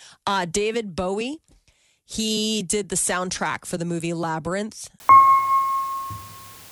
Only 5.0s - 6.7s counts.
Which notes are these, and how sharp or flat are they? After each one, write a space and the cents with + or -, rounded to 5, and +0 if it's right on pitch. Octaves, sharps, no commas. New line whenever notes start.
C#6 -40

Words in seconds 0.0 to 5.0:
Uh, David Bowie, he did the soundtrack for the movie Labyrinth.